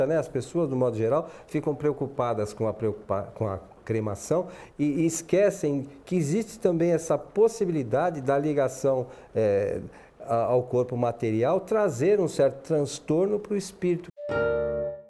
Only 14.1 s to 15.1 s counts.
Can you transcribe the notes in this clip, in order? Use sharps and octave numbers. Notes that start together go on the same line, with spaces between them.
D5
D2 A#4